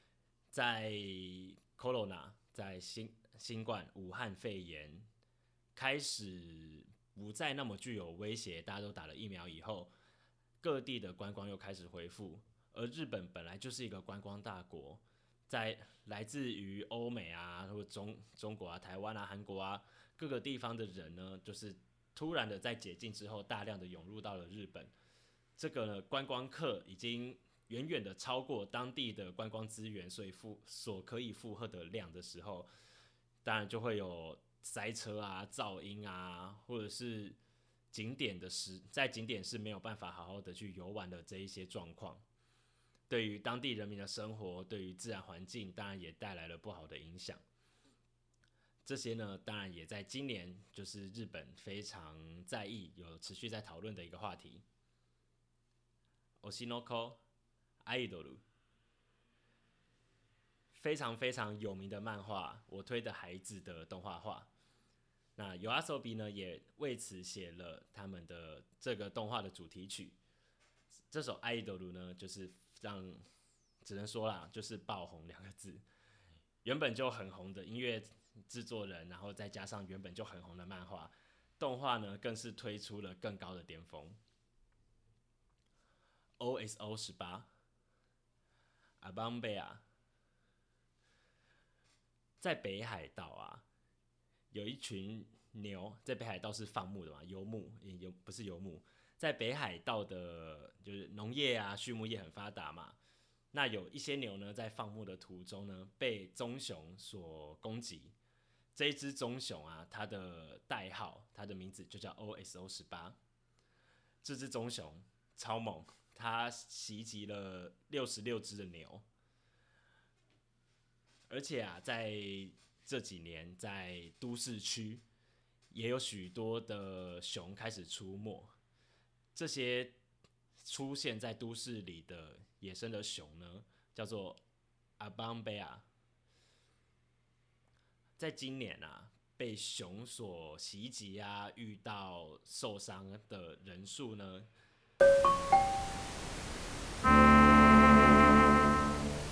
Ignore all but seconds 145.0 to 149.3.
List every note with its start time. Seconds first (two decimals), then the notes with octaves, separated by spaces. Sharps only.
145.01 C#5
145.25 C#6
145.52 G5
147.05 D2 C4